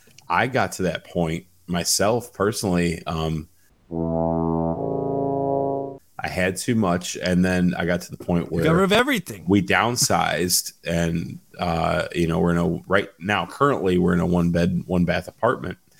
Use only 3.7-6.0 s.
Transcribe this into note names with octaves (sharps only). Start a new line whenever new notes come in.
E2
A1 C#3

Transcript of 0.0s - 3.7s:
I got to that point myself personally. Um,